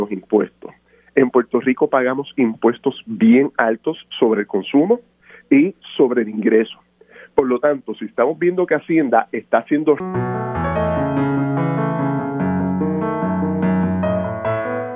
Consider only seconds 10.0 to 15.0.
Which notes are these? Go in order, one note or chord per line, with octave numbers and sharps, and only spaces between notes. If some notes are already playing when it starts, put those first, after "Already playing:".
Already playing: F#3
B2
A3
E2
C#5
A3 D#5
C#3
C#3
C#3
E3
A3
C#3
C#3
F#2
F#2
D#3
A3
F#2
D#3
F#2
F#2
A2 D#5
A2
A2 E5
B3